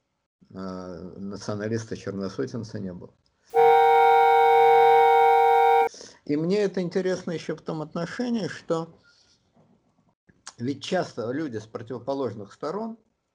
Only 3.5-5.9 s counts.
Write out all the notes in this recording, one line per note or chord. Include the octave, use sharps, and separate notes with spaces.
A#4 F#5 G5